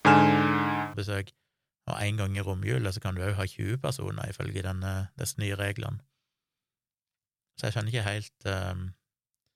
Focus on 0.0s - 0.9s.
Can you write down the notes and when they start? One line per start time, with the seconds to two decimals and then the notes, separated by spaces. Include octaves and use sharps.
0.05 G#2 D3 G#5 F6 E7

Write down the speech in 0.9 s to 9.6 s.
besøk? Og en gang i romjula så kan du òg ha 20 personer, ifølge denne, disse nye reglene. Så jeg skjønner ikke helt um,